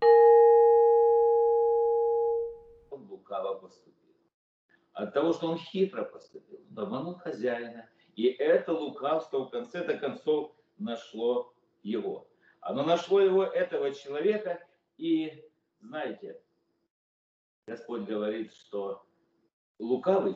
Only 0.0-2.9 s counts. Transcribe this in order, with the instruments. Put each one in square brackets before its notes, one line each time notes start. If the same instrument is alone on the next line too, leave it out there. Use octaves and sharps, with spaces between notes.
[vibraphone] A#4 G#5